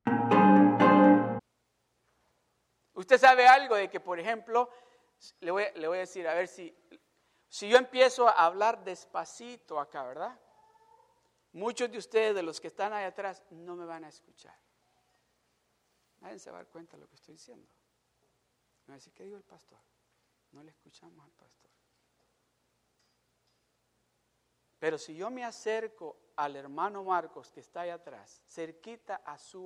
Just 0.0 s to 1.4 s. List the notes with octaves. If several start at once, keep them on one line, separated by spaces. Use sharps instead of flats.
A#2
G3 D4 G#4 C5
A#2
G3 D4 G#4 C5
A#2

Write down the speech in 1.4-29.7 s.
Usted sabe algo de que, por ejemplo, le voy, a decir, a ver si, si yo empiezo a hablar despacito acá, ¿verdad? Muchos de ustedes, de los que están ahí atrás, no me van a escuchar. Nadie se va a dar cuenta de lo que estoy diciendo. Me va a decir, ¿qué el pastor? No le escuchamos al pastor. Pero si yo me acerco al hermano Marcos que está ahí atrás, cerquita a su